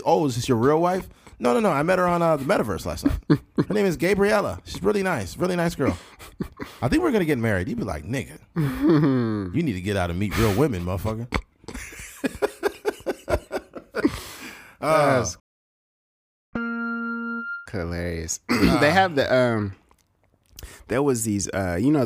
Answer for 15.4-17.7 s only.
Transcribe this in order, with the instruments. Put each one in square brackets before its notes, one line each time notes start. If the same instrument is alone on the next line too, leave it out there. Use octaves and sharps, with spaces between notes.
[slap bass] A#3 [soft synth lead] F6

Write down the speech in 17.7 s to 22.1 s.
hilarious. they have the um. There was these uh, you know